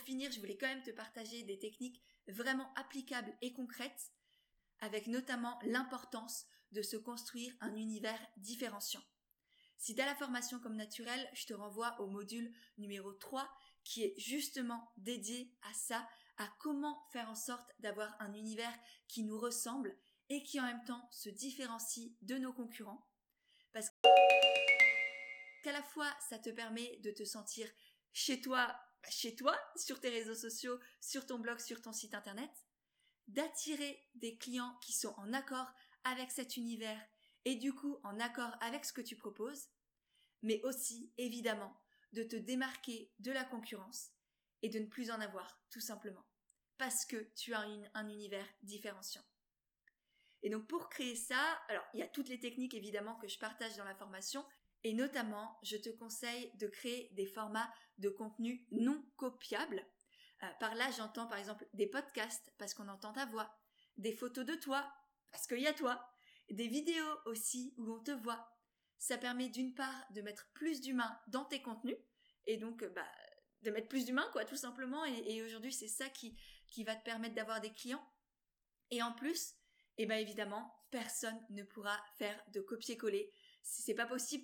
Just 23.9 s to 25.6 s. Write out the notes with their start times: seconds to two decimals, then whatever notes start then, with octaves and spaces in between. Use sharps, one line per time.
24.04 A#4 C#5 F#5 F7
24.17 D#7
24.30 D#7
24.43 F7
24.56 D#7
24.68 C#7
24.80 C7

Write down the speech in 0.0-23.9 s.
finir, je voulais quand même te partager des techniques vraiment applicables et concrètes, avec notamment l'importance de se construire un univers différenciant. Si tu as la formation comme naturelle, je te renvoie au module numéro 3 qui est justement dédié à ça, à comment faire en sorte d'avoir un univers qui nous ressemble et qui en même temps se différencie de nos concurrents. Parce